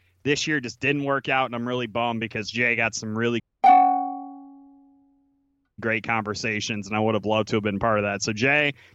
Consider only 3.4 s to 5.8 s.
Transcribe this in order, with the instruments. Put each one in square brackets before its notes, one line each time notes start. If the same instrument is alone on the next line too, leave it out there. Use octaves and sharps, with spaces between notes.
[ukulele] C#4 F#5 G5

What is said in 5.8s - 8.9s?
great conversations, and I would have loved to have been part of that. So Jay,